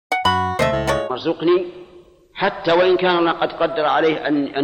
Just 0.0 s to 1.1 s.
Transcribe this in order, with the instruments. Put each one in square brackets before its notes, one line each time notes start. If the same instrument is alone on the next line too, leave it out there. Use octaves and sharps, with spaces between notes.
[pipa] F#5
[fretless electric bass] F#2 [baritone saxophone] F#4 [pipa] B5
[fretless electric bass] D#2 C3 [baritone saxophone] A3 [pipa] C5 D#5 E5
[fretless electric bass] C#2 [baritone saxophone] A2
[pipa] F3 G#3 C#5